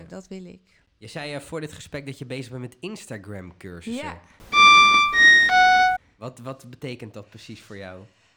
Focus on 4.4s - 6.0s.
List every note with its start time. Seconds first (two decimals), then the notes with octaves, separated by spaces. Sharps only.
4.55 D6
5.16 A#6
5.51 F#5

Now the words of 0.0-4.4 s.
Dat wil ik. Je zei uh, voor dit gesprek dat je bezig bent met Instagram-cursussen. Ja.